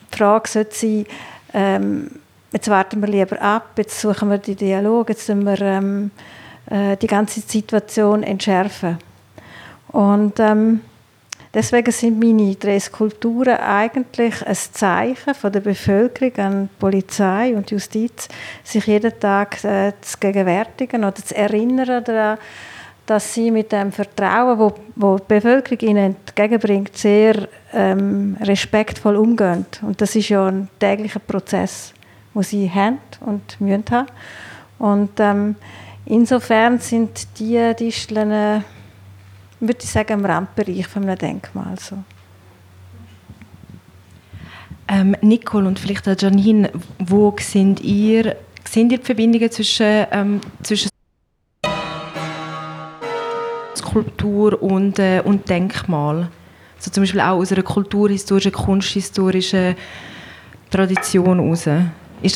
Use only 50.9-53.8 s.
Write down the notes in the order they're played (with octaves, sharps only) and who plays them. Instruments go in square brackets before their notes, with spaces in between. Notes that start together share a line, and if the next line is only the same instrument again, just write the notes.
[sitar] B2 D#3 E3 [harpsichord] D#5 B5
[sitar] B2 D#3 C#5
[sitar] C#3 B3 E5 [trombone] A#4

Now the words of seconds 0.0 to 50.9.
die Frage sollte sein, ähm, jetzt warten wir lieber ab, jetzt suchen wir den Dialog, jetzt müssen wir ähm, äh, die ganze Situation entschärfen. Und ähm, deswegen sind meine drei Skulpturen eigentlich ein Zeichen von der Bevölkerung an Polizei und Justiz, sich jeden Tag äh, zu gegenwärtigen oder zu erinnern daran, dass sie mit dem Vertrauen, wo, wo die Bevölkerung ihnen entgegenbringt, sehr ähm, respektvoll umgehen. Und das ist ja ein täglicher Prozess, den sie haben und müssen haben. Und ähm, insofern sind die Disteln würde ich sagen, im Randbereich von einem Denkmal. So. Ähm, Nicole und vielleicht auch Janine, wo sind ihr, sind ihr die Verbindungen zwischen, ähm, zwischen